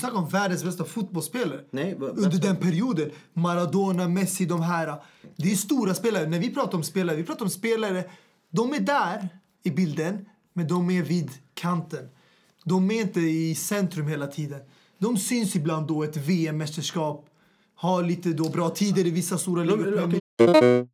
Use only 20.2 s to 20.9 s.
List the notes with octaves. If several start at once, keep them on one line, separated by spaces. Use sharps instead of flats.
A#2
F3
D#4
B2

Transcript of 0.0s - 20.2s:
snackar om världens bästa fotbollsspelare. Nej, Under den perioden. Maradona, Messi, de här. Det är stora spelare. När vi pratar om spelare, vi pratar om spelare. De är där i bilden, men de är vid kanten. De är inte i centrum hela tiden. De syns ibland då ett VM-mästerskap. Har lite då bra tider i vissa stora ligor.